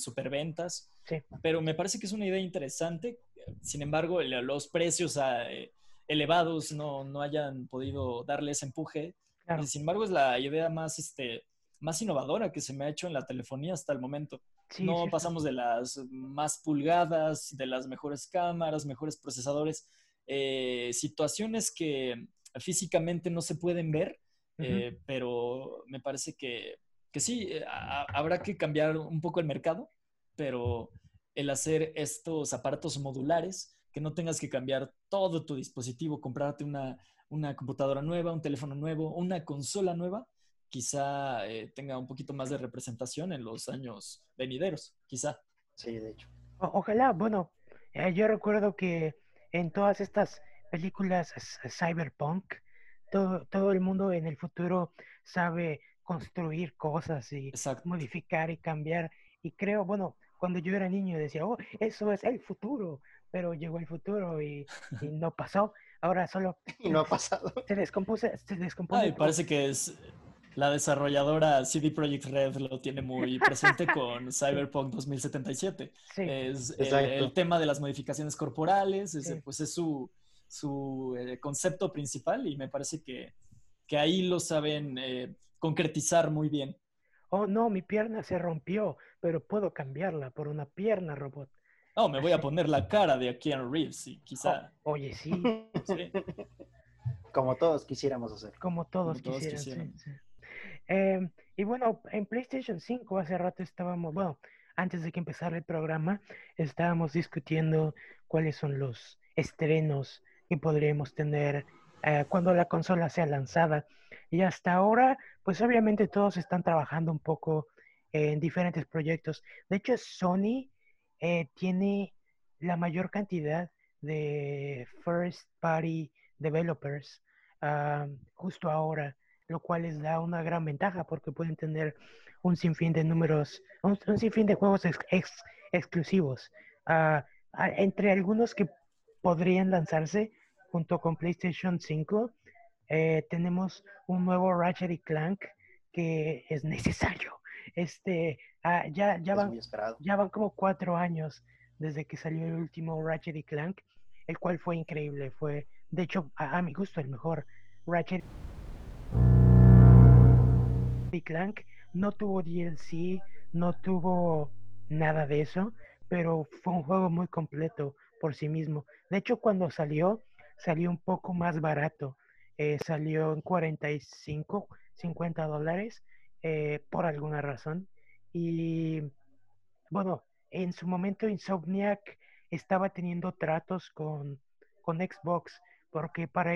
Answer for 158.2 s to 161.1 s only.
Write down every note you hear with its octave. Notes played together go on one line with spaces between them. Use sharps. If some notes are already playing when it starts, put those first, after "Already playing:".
B1 F#2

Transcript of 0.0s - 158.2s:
superventas, sí. pero me parece que es una idea interesante. Sin embargo, los precios, ah, eh, elevados no, no hayan podido darle ese empuje. sin embargo, es la idea más, este, más innovadora que se me ha hecho en la telefonía hasta el momento. No pasamos de las más pulgadas, de las mejores cámaras, mejores procesadores, eh, situaciones que físicamente no se pueden ver, eh, pero me parece que, que sí, eh, habrá que cambiar un poco el mercado, pero el hacer estos aparatos modulares, que no tengas que cambiar todo tu dispositivo, comprarte una, una computadora nueva, un teléfono nuevo, una consola nueva, quizá eh, tenga un poquito más de representación en los años venideros, quizá. Sí, de hecho. ojalá, bueno, eh, yo recuerdo que en todas estas películas cyberpunk, todo, todo el mundo en el futuro sabe construir cosas y modificar y cambiar. Y creo, bueno, cuando yo era niño decía, oh, eso es el futuro, pero llegó el futuro y, no pasó. Ahora solo... Y no ha pasado. Se descompuso. Se descompone parece que es la desarrolladora CD Projekt Red lo tiene muy presente con Cyberpunk 2077. es el, tema de las modificaciones corporales, pues es su, su eh, concepto principal y me parece que, que ahí lo saben eh, concretizar muy bien. Oh, no, mi pierna se rompió, pero puedo cambiarla por una pierna robot. No, me voy a poner la cara de Keanu Reeves y quizá. Oh, oye, sí. Como todos quisiéramos hacer. Como todos, quisieran, Em, y bueno, en PlayStation 5 hace rato estábamos, bueno, antes de que empezara el programa, estábamos discutiendo cuáles son los estrenos que podríamos tener eh, cuando la consola sea lanzada. Y hasta ahora, pues obviamente todos están trabajando un poco en diferentes proyectos. De hecho, Sony eh, tiene la mayor cantidad de first party developers justo ahora lo cual les da una gran ventaja porque pueden tener un sinfín de números, un, sinfín de juegos exclusivos. Ah, entre algunos que podrían lanzarse junto con PlayStation 5, eh, tenemos un nuevo Ratchet y Clank que es necesario. Este, ah, ya, ya, van, ya van como cuatro años desde que salió el último Ratchet y Clank, el cual fue increíble. Fue, de hecho, a mi gusto, el mejor Ratchet